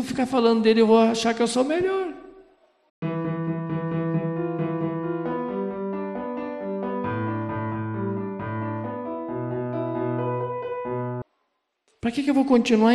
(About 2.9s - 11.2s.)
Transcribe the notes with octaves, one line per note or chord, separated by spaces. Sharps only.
E3
E3
E3
E3
E3
E3
F4
E3
E3
F4
B3
G3
G3
D4
B3
D4
G3
B3
A2
D4
A2
A2
G3
D4
A2
D4
B3
E4
B2
B2
E4
B2
B4
B4
B4
B2